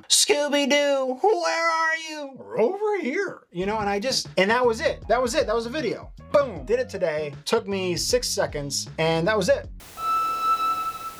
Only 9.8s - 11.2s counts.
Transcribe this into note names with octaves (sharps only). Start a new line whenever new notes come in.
E6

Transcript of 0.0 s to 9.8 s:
Scooby-Doo, where are you? We're over here. You know, and I just, and that was it. That was it. That was a video. Boom, did it today. Took me six seconds and that was it.